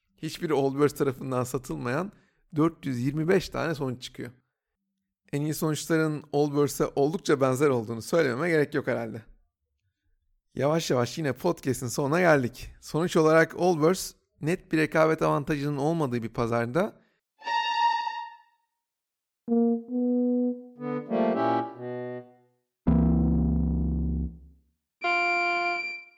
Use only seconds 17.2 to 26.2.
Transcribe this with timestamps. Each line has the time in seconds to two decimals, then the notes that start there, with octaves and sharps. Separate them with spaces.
17.43 A5 A#5
19.48 A#3
19.90 B3
20.78 D3 B3
21.09 F3 G3 A3 A#3
21.34 A#2 C#4 E4 G4 E5
21.75 B2
22.87 C#2 E3 A#3 C4
25.04 F4 D7